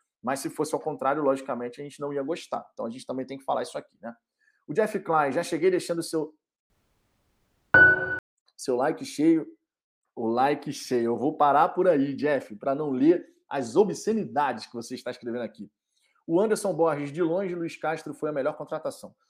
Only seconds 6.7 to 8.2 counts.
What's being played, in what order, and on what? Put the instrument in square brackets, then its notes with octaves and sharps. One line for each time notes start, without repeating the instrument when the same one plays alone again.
[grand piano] F#6